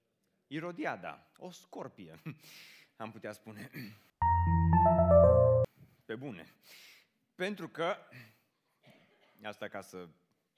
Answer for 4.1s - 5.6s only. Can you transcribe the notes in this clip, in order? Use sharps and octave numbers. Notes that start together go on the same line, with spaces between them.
F2 A#5
E3
F3 A5
E5
F2 E5
D5
A#2 C5